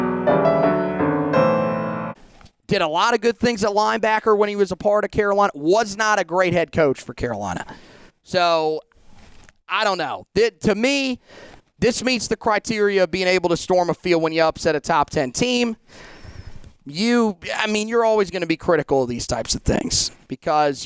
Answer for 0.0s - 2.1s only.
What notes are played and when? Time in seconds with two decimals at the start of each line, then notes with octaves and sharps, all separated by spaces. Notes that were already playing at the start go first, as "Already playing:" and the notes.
Already playing: E2 B2 F#3
0.27 D#2 C#3 E3 G3 D5
0.45 E5
0.63 D2 D3 F#3 E5
0.99 G#1 F#2 D3
1.33 B1 A2 E3 C5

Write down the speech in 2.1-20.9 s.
did a lot of good things at linebacker when he was a part of Carolina, was not a great head coach for Carolina. So, I don't know. Th- to me, this meets the criteria of being able to storm a field when you upset a top 10 team. You i mean you're always going to be critical of these types of things because